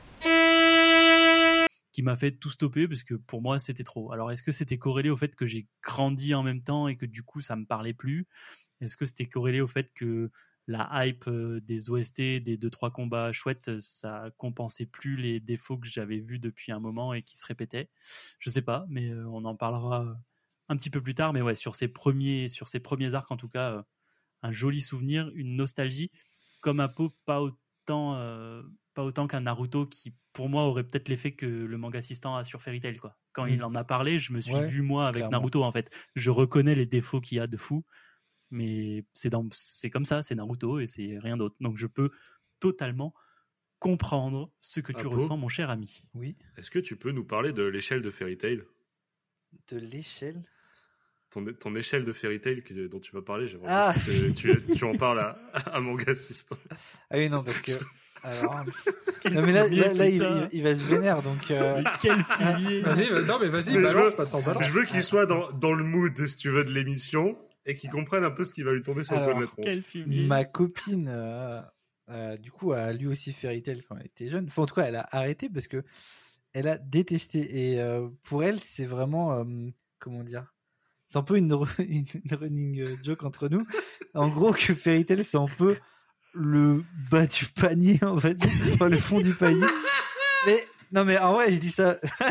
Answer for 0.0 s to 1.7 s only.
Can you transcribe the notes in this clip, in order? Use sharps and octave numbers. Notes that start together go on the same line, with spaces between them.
E4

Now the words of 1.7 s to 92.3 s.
qui m'a fait tout stopper parce que pour moi c'était trop. Alors est-ce que c'était corrélé au fait que j'ai grandi en même temps et que du coup ça me parlait plus? Est-ce que c'était corrélé au fait que la hype euh, des OST, des deux trois combats chouettes, ça compensait plus les défauts que j'avais vus depuis un moment et qui se répétaient? Je sais pas, mais on en parlera un petit peu plus tard. Mais ouais, sur ces premiers, sur ces premiers arcs en tout cas, euh, un joli souvenir, une nostalgie, comme Apo, pas autant, euh, pas autant qu'un Naruto qui, pour moi, aurait peut-être l'effet que le manga assistant a sur Fairy Tail. Quoi. Quand Mm. il en a parlé, je me suis Ouais, vu moi avec clairement. Naruto en fait. Je reconnais les défauts qu'il y a de fou, mais c'est dans, c'est comme ça, c'est Naruto et c'est rien d'autre. Donc je peux totalement comprendre ce que tu Apo ressens, mon cher ami. Oui, Est-ce que tu peux nous parler de l'échelle de Fairy Tail? De l'échelle? Ton, ton échelle de Fairy Tail que- dont tu m'as parlé, j'aimerais Ah. que tu, tu en parles à, à mon gars assistant. Ah oui, non, parce que. Alors, non, mais là, là, là, il, il- il va se vénère, donc. euh, Mais quel Vas-y, vas- non mais vas-y, balance veux- maintenant, balance. Je veux qu'il soit dans, dans le mood, si tu veux, de l'émission et qu'il comprenne un peu ce qui va lui tomber sur le coin de la tronche. Quel fumier Ma copine, euh, euh, du coup, a lu aussi Fairy Tail quand elle était jeune. Enfin, en tout cas, elle a arrêté parce que elle a détesté. Et euh, pour elle, c'est vraiment, euh, comment dire, c'est un peu une, une, une running euh, joke entre nous. En gros, que Fairy Tail, c'est un peu le bas du panier, on va dire, enfin le fond du panier. Mais non, mais en vrai, j'ai dit ça.